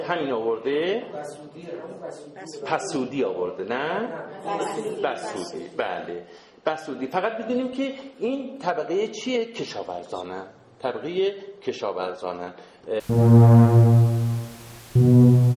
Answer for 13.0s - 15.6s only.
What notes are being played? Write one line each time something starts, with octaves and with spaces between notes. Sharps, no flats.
A#2
B2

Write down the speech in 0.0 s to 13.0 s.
همین آورده؟ پسودی آورده نه؟ بسودی بله بسودی فقط بدونیم که این طبقه چیه؟ کشاورزانه طبقه کشاورزانن